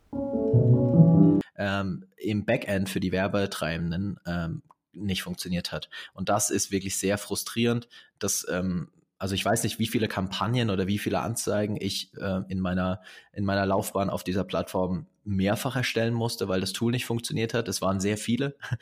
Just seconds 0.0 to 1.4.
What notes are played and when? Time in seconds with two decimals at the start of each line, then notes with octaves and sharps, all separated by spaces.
0.13 C#4
0.33 A3
0.53 B2
0.73 C#4
0.93 E3
1.13 G2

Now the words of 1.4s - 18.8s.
ähm, im Backend für die Werbetreibenden ähm, nicht funktioniert hat. Und das ist wirklich sehr frustrierend. Das ähm, also ich weiß nicht, wie viele Kampagnen oder wie viele Anzeigen ich äh, in meiner in meiner Laufbahn auf dieser Plattform mehrfach erstellen musste, weil das Tool nicht funktioniert hat. Es waren sehr viele.